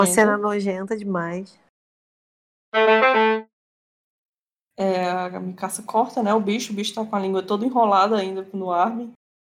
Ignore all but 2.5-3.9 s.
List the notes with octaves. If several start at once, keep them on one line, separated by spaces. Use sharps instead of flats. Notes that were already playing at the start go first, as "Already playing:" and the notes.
A3
A3
C4
A3